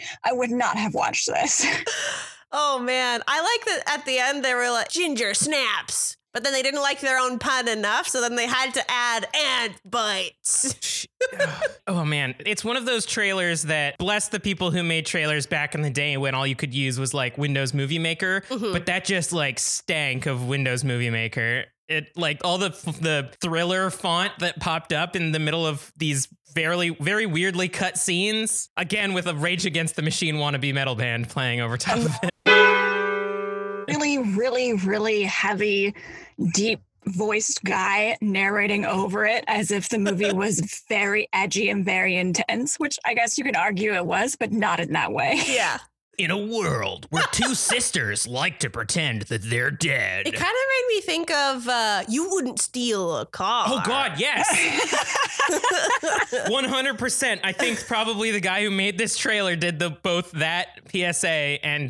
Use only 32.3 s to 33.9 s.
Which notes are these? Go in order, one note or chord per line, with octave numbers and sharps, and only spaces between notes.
G3 G#4 B4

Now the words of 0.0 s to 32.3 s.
I would not have watched this." Oh man, I like that at the end they were like Ginger snaps, but then they didn't like their own pun enough, so then they had to add and bites. oh man, it's one of those trailers that bless the people who made trailers back in the day when all you could use was like Windows Movie Maker, mm-hmm. but that just like stank of Windows Movie Maker. It like all the the thriller font that popped up in the middle of these very very weirdly cut scenes. Again with a Rage Against the Machine wannabe metal band playing over top of it.